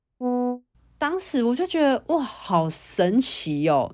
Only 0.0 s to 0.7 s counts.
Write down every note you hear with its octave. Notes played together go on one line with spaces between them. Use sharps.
B3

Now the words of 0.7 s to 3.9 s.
当时我就觉得哇，好神奇哦！